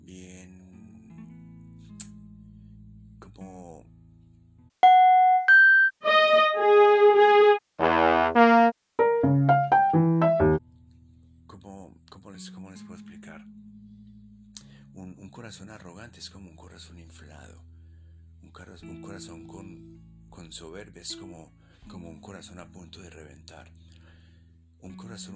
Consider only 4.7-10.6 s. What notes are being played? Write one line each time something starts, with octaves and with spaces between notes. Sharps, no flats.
F#5
G6
D#5
G#4
G#4
E2
A#3
A#4
C#3
F5
G5
E3
E5
D#2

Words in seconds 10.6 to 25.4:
como, como les, cómo les puedo explicar? Un, corazón arrogante es como un corazón inflado. Un, un corazón con, con soberbia es como, como un corazón a punto de reventar. Un corazón